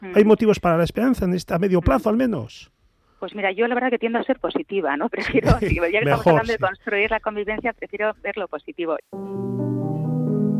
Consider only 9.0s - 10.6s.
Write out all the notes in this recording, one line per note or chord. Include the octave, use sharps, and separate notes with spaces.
G3
B2
D4
D#3
B3
G#3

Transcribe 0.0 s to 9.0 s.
¿Hay motivos para la esperanza en este, a medio plazo al menos? Pues mira, yo la verdad que tiendo a ser positiva, ¿no? Prefiero, ya que estamos hablando de construir la convivencia, prefiero ver lo positivo.